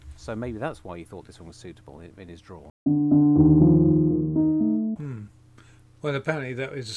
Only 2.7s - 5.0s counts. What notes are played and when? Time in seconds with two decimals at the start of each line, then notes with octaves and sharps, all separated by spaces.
2.86 D3
3.11 D3
3.36 D#2
3.60 F3
3.85 D#2
4.10 D#3
4.35 D#4
4.60 A3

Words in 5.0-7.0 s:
Hmm. Well, apparently that was.